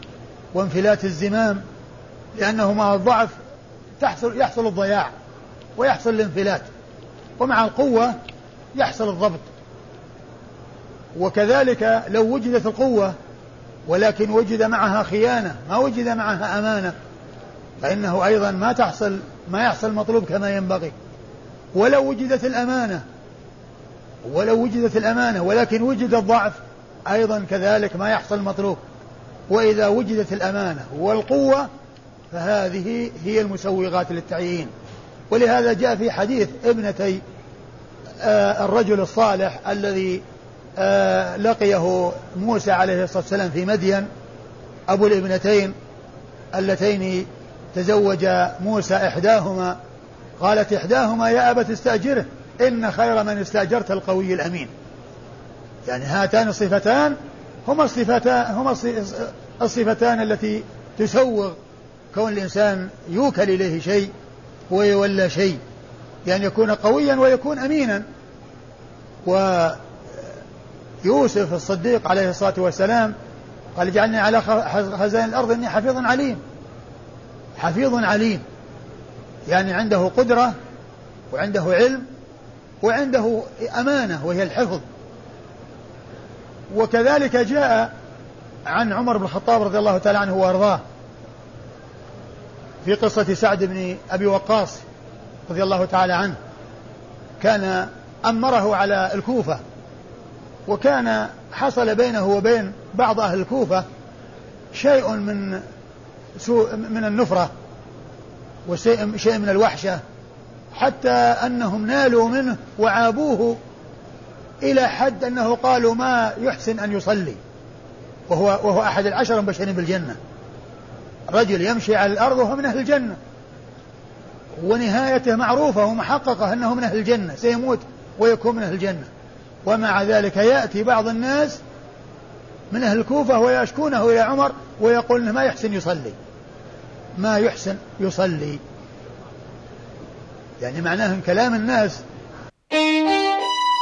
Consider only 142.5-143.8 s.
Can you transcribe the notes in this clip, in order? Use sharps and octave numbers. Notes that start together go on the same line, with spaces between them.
D#4
G4
B5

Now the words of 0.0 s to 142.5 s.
وانفلات الزمام لأنه مع الضعف تحصل يحصل الضياع ويحصل الانفلات ومع القوة يحصل الضبط. وكذلك لو وجدت القوة ولكن وجد معها خيانة ما وجد معها أمانة فإنه أيضا ما تحصل ما يحصل مطلوب كما ينبغي. ولو وجدت الأمانة ولو وجدت الأمانة ولكن وجد الضعف أيضا كذلك ما يحصل مطلوب. وإذا وجدت الأمانة والقوة فهذه هي المسوغات للتعيين. ولهذا جاء في حديث ابنتي آه الرجل الصالح الذي لقيه موسى عليه الصلاة والسلام في مدين أبو الابنتين اللتين تزوج موسى إحداهما قالت إحداهما يا أبت استأجره إن خير من استأجرت القوي الأمين. يعني هاتان الصفتان هما الصفتان هما الصفتان التي تسوغ كون الإنسان يوكل إليه شيء ويولى شيء يعني يكون قويا ويكون أمينا. ويوسف الصديق عليه الصلاة والسلام قال اجعلني على خزائن الأرض إني حفيظ عليم. حفيظ عليم. يعني عنده قدرة وعنده علم وعنده أمانة وهي الحفظ. وكذلك جاء عن عمر بن الخطاب رضي الله تعالى عنه وأرضاه في قصة سعد بن أبي وقاص رضي الله تعالى عنه. كان أمره على الكوفة. وكان حصل بينه وبين بعض أهل الكوفة شيء من سوء من النفرة وشيء شيء من الوحشة حتى أنهم نالوا منه وعابوه إلى حد أنه قالوا ما يحسن أن يصلي. وهو وهو أحد العشر المبشرين بالجنة. رجل يمشي على الأرض وهو من أهل الجنة. ونهايته معروفة ومحققة أنه من أهل الجنة سيموت ويكون من أهل الجنة. ومع ذلك يأتي بعض الناس من أهل الكوفة ويشكونه إلى عمر ويقول ما يحسن يصلي. ما يحسن يصلي. يعني معناه إن كلام الناس